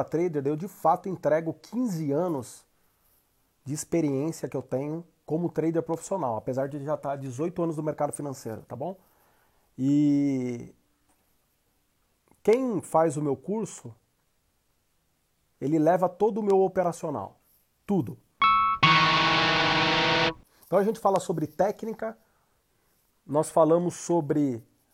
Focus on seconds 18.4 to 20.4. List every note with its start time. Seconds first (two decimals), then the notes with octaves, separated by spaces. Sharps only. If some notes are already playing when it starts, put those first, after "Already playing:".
18.42 C#6 E6
18.83 D#3 E3 C#6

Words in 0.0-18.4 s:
a Trader, eu de fato entrego 15 anos de experiência que eu tenho como trader profissional, apesar de já estar 18 anos no mercado financeiro, tá bom? E quem faz o meu curso, ele leva todo o meu operacional, tudo.